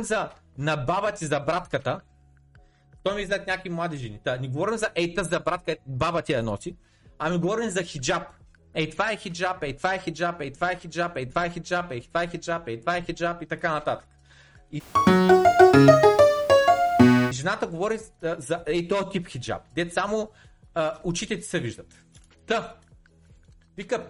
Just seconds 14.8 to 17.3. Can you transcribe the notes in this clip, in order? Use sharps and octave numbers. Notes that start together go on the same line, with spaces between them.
C#6
F#3
F#4
F5
F#4
C#3
D#5
G#4
D5
C#5
F5
B2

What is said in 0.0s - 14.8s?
за на баба ти за братката. То ми излят някакви млади жени. Та не говорим за ей за братка, баба ти я носи. Ами говорим за хиджаб. Ей, това е хиджаб, ей, това е хиджаб, ей, това е хиджаб, ей, това е хиджаб, ей, това е хиджаб, ей, това е хиджаб и така нататък. И